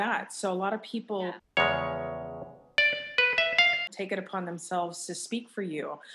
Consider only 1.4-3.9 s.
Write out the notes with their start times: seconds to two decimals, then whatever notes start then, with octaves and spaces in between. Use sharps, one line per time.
1.57 E2 C#3 F3 G#3 C#4 C#5
2.78 D5
3.18 B4
3.38 E5
3.58 F5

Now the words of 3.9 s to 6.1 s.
take it upon themselves to speak for you.